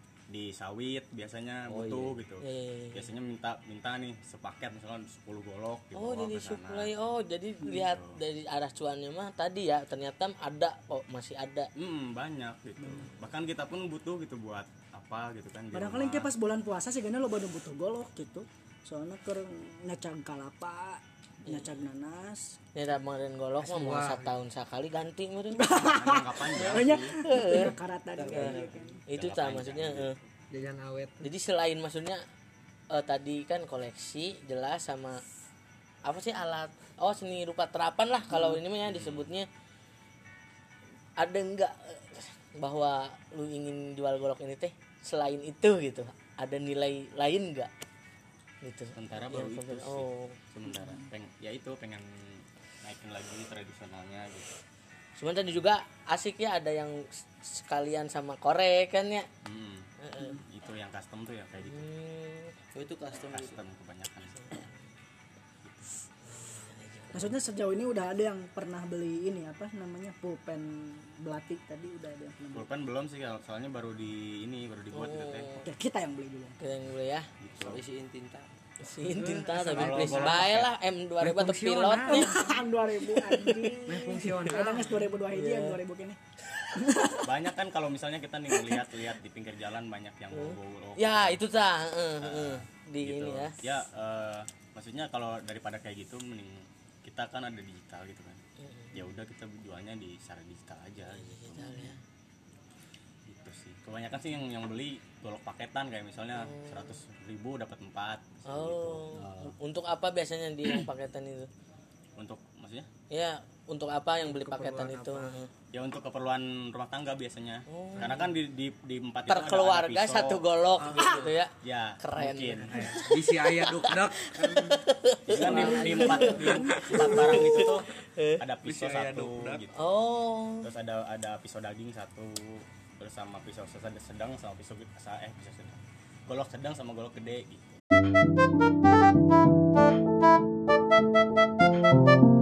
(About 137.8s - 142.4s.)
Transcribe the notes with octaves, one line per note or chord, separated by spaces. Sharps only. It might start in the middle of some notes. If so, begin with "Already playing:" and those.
G2 E5
E5
E3
C5
D4
A#4
G2 G4
A4
G4
E3
E4
E3
A3 D4
A4
E4
A3
A4 D5
E5
A3
E5
A4
E5
F3 F5
E5
C3
D5
A#3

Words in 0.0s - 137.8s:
di sawit biasanya butuh gitu Iya, iya, iya. biasanya minta minta nih sepaket misalnya 10 golok gitu Oh jadi supply oh jadi lihat dari arah cuannya mah tadi ya ternyata ada oh masih ada Hmm, banyak gitu. Bahkan kita pun butuh gitu buat apa gitu kan. Barangkali kayak pas bulan puasa sih karena lo baru butuh golok gitu. Soalnya ke ngecang kalapa nyacag nanas. Ya da meureun golok mah mau setahun sekali ganti meureun. jangka panjang banyak karatan Itu tak maksudnya eh. jajan awet. Jadi selain maksudnya eh, tadi kan koleksi jelas sama apa sih alat? Oh seni rupa terapan lah kalau ini mah ya disebutnya. Ada enggak eh, bahwa lu ingin jual golok ini teh? Selain itu gitu ada nilai lain enggak gitu sementara baru Ya, itu sementara- sih oh. sementara. Peng ya itu pengen naikin lagi tradisionalnya gitu. Cuman tadi juga asik ya ada yang sekalian sama korek kan ya? Hmm. itu yang custom tuh ya kayak gitu. Hmm, Oh, itu custom gitu. custom kebanyakan maksudnya sejauh ini udah ada yang pernah beli ini apa namanya pulpen belatik tadi udah ada yang pernah beli. Pulpen belum sih soalnya baru di ini baru dibuat gitu teh. Oke, kita yang beli dulu. Keren dulu ya. Gitu. Isiin tinta Siin tinta tapi Kalau please bae lah M2000 atau fungsional. pilotnya. Ang 2000 anjing fungsional kadang geus 2002 hiji yang 2000 kene banyak kan kalau misalnya kita nih ngeliat lihat di pinggir jalan banyak yang bawa ya itu tah. Eh, eh, di gitu. ini ya. Ya eh, maksudnya kalau daripada kayak gitu mending kita kan ada digital gitu kan. Ya udah kita jualnya di secara digital aja. Gitu. ya. gitu sih. Kebanyakan sih yang yang beli golok paketan kayak misalnya seratus ribu dapat empat oh. Untuk apa biasanya di yang paketan itu? Untuk maksudnya? Ya untuk apa yang beli paketan itu? ya untuk keperluan rumah tangga biasanya. Karena kan di di di empat itu per ada- ada pisau. satu golok gitu ya. Ya Keren. mungkin. Isi ayah dukdek kan di, di empat di empat barang itu tuh ada pisau satu gitu. Oh. Terus ada ada pisau daging satu terus sama pisau sedang sedang sama pisau eh pisau sedang. Golok sedang sama golok gede gitu.